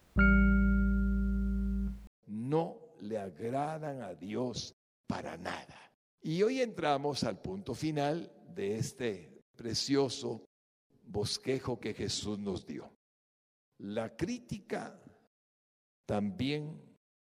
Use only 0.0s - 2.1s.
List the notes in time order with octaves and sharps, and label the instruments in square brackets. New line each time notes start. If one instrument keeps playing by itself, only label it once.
[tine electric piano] A1 G3 F6 C#7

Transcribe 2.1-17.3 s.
no le agradan a Dios para nada. Y hoy entramos al punto final de este precioso bosquejo que Jesús nos dio. La crítica también